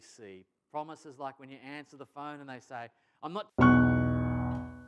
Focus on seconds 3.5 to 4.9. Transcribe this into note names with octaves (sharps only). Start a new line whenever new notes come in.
B1 E2 C#6 F#6